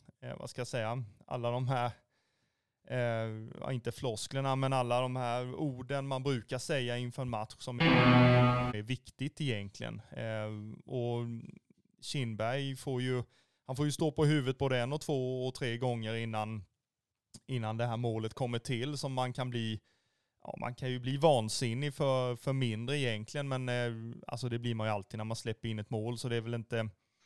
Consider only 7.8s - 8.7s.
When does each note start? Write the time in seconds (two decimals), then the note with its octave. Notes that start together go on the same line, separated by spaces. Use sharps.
7.81 E3
7.87 C3
7.93 B2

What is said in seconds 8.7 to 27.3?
är viktigt egentligen. Eh, och Kindberg får ju, han får ju stå på huvudet både en och två och tre gånger innan innan det här målet kommer till som man kan bli, ja man kan ju bli vansinnig för, för mindre egentligen men eh, alltså det blir man ju alltid när man släpper in ett mål så det är väl inte,